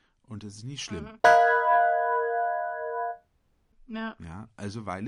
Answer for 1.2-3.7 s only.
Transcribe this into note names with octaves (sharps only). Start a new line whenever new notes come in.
A#4 D#5 F5 B5 F#6 G#6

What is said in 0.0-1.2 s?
und es ist nicht schlimm.